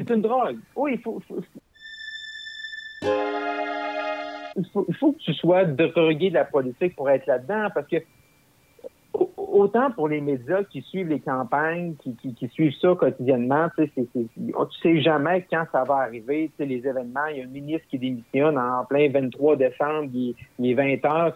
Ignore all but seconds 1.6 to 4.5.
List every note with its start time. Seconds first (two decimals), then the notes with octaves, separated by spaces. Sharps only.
1.72 A6
3.02 D4 G#4 C5 D#5 F5 G#5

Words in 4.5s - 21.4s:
faut, faut que tu sois drogué de la politique pour être là-dedans, parce que autant pour les médias qui suivent les campagnes, qui, qui, qui suivent ça quotidiennement, tu sais, c'est- tu sais jamais quand ça va arriver, tu sais, les événements, il y a un ministre qui démissionne en plein 23 décembre, il, est- il est 20 heures,